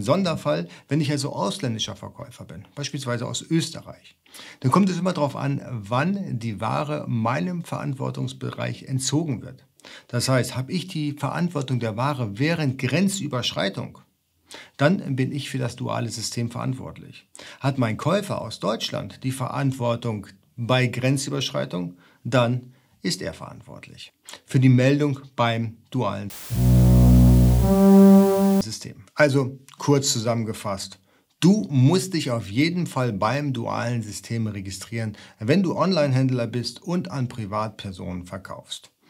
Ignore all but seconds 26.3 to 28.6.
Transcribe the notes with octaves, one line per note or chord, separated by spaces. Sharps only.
B1
G3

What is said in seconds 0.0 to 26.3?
Sonderfall, wenn ich also ausländischer Verkäufer bin, beispielsweise aus Österreich. Dann kommt es immer darauf an, wann die Ware meinem Verantwortungsbereich entzogen wird. Das heißt, habe ich die Verantwortung der Ware während Grenzüberschreitung, dann bin ich für das duale System verantwortlich. Hat mein Käufer aus Deutschland die Verantwortung bei Grenzüberschreitung, dann ist er verantwortlich für die Meldung beim dualen